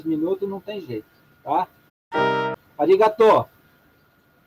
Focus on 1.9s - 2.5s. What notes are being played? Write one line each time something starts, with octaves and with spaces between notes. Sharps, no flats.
C3 G3 D#4 G4 A#4